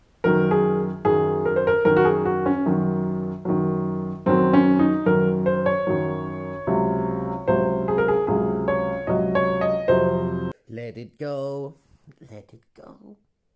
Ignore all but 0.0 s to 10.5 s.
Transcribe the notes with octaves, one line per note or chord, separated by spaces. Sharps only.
F#2 D#3 F#3 A#4
G#4
F#2 D#3 F#3 G#4
A#4
C5
A#4
F#2 D#3 F#3 A#4
F#4
G#4
F#4
C#4
F#2 D#3 F#3
F#2 D#3 F#3
F#2 D#3 F#3 C4
C#4
D#4
F#2 D#3 F#3 A#4
C5
C#5
F#2 D#3 F#3
C#2 C3 F#3
C#2 C3 F#3 C5
G#4
A#4
G#4
C#2 C3 F#3 G#4
C#5
C#2 C3 F#3 D#5
C#5
D#5
F2 C3 F#3 C5